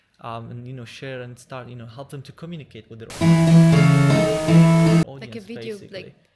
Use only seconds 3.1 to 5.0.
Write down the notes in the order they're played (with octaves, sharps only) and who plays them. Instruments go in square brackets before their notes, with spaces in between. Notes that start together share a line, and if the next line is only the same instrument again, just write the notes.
[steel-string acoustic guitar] E3 E4
E3 E4
[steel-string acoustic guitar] C#3 C#4 [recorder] A4
[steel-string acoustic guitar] D#3 D#4
[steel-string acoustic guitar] E3 E4 [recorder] A4
[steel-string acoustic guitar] D#3 D#4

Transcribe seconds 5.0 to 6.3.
audience like a video basically. like